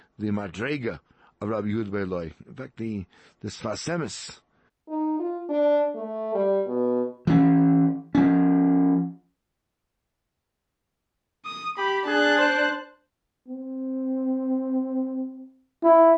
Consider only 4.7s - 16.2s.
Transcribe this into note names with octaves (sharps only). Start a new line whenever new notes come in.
D#4
F4
D4
A3
G3
B2
E3 C#4
F3 C#4
D#6
G4 B5
D4 G#4 A5 F#6
C5
C4
E4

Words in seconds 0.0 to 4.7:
the madrega of Rabbi Yehuda Ilai. In fact, the, the Sfas Emes,